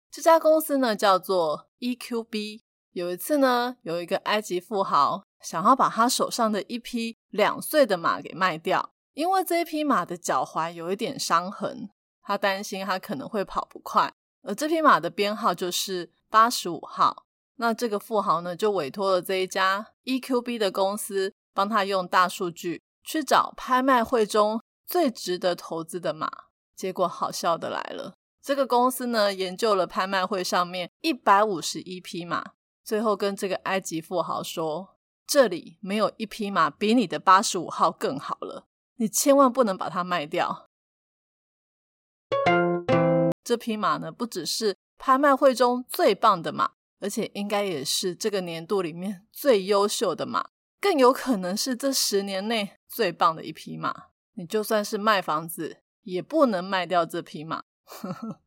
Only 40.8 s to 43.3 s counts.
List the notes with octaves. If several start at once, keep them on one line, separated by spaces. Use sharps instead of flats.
C#5
F3 F5
E3 C4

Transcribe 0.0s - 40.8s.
这家公司呢叫做 EQB。有一次呢，有一个埃及富豪想要把他手上的一匹两岁的马给卖掉。因为这匹马的脚踝有一点伤痕，他担心他可能会跑不快，而这匹马的编号就是八十五号。那这个富豪呢，就委托了这一家 EQB 的公司，帮他用大数据去找拍卖会中最值得投资的马。结果好笑的来了，这个公司呢，研究了拍卖会上面一百五十一匹马，最后跟这个埃及富豪说：“这里没有一匹马比你的八十五号更好了。”你千万不能把它卖掉。